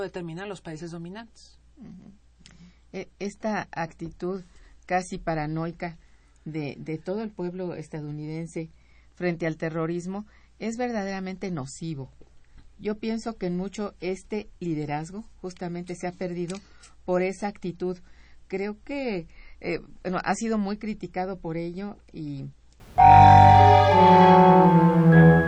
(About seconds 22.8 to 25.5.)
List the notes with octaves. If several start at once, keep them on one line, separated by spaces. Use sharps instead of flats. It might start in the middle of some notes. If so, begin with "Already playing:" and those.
G1 G2 F#5 G5 A#5 A6 B6
G#4 D5
F3 F#3 G#5 A5 B5 C#6
E3
E2 G#6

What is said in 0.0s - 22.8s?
determinan los países dominantes. E, esta actitud casi paranoica de, de todo el pueblo estadounidense frente al terrorismo es verdaderamente nocivo yo pienso que en mucho este liderazgo justamente se ha perdido por esa actitud. Creo que eh, bueno, ha sido muy criticado por ello y